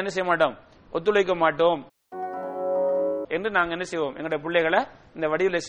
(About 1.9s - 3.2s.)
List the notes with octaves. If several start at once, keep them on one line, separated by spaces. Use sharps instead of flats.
F#2 F#4
F#4
C#3 F#3 E4
C#4
F#2
C#3 F#3 D#4
D#4
G#2 E4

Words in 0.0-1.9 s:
என்ன செய்ய மாட்டோம்? ஒத்துழைக்க மாட்டோம்